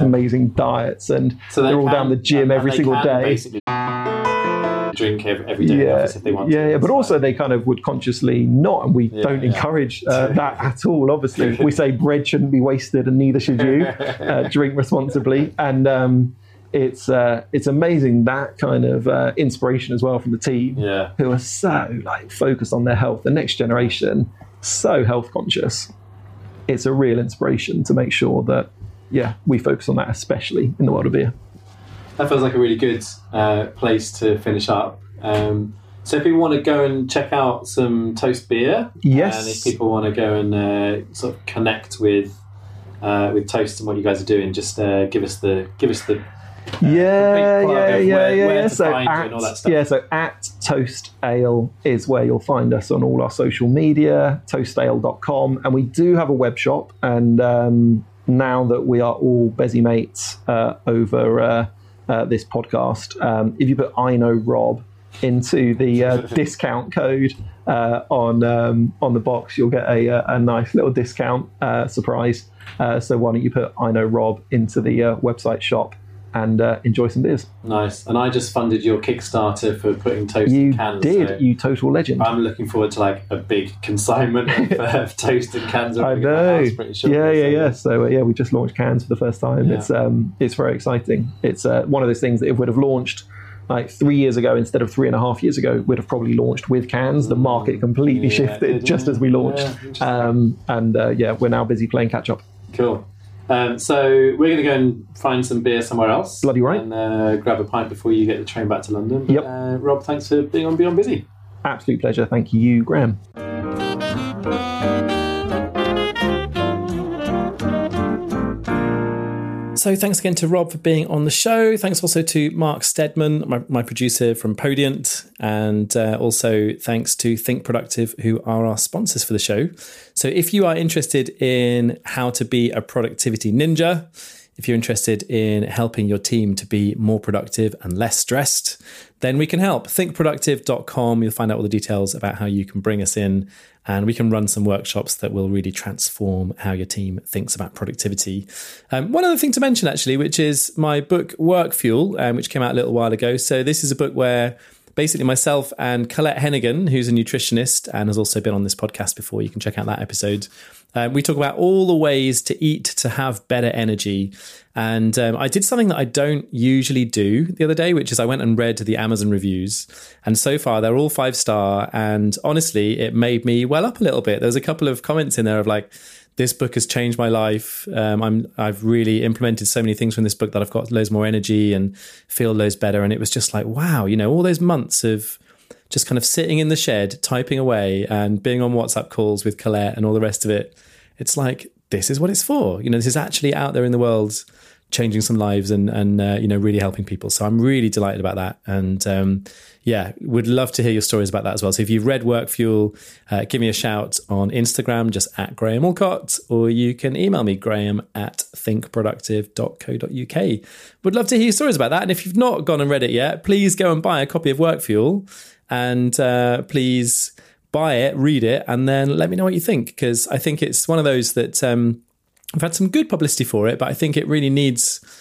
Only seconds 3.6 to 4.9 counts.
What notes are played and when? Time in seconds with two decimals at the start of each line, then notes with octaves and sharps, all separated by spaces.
3.67 B2
3.87 B2
4.06 A3
4.25 B4
4.44 F3
4.64 E4